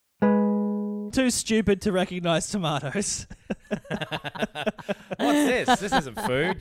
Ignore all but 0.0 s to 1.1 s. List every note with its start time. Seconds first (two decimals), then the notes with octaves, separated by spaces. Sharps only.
0.22 G#3 B4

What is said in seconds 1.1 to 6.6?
too stupid to recognize tomatoes. What's this? This isn't food.